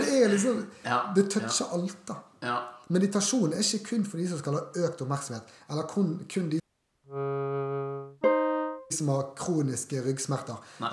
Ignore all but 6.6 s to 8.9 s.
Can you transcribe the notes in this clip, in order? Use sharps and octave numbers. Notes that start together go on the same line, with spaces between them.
C#3
D#4 C5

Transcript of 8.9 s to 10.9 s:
som har kroniske ryggsmerter, Nei.